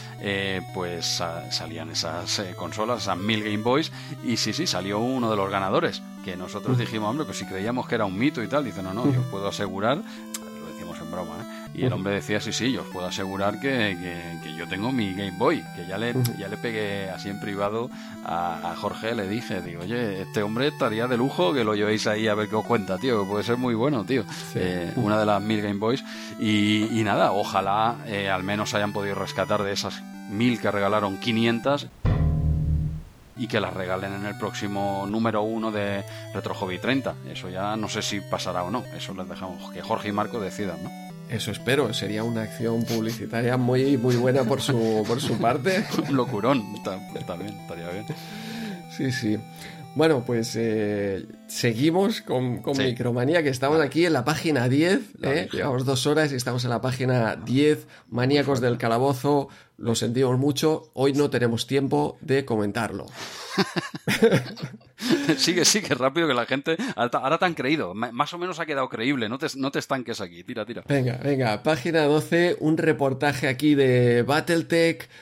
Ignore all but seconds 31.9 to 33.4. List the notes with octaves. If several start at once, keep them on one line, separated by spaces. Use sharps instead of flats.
D1 D#2 C#3